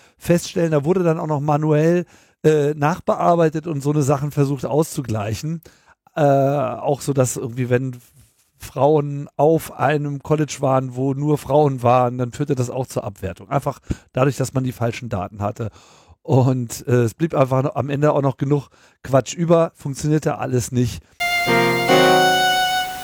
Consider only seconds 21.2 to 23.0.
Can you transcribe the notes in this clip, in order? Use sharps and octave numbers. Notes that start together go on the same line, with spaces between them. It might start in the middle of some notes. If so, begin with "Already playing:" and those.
Already playing: F5
C3 F3 A#3
D#3 F#3 C4 F#4 F#5